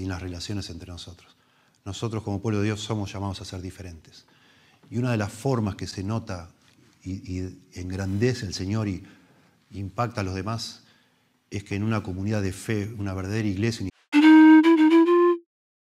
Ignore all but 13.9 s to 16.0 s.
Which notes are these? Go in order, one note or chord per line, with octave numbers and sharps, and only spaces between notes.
D4
D#4
E4
D#4
E4
F4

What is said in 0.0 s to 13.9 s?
en las relaciones entre nosotros. Nosotros como pueblo de Dios somos llamados a ser diferentes. Y una de las formas que se nota y, engrandece el Señor y impacta a los demás es que en una comunidad de fe, una verdadera iglesia, una